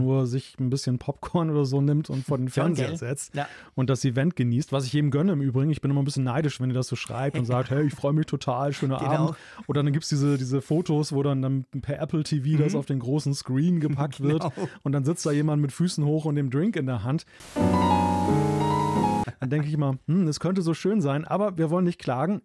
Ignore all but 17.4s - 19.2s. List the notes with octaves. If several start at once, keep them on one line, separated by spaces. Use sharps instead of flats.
F#2 F3 B3 D4
B5
A#5
G#5
D3 G#3 D#4
A#5
B5
A#5
G#2 F3 B3 A#5
G#5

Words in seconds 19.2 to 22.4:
Dann denke ich immer, hm, es könnte so schön sein, aber wir wollen nicht klagen.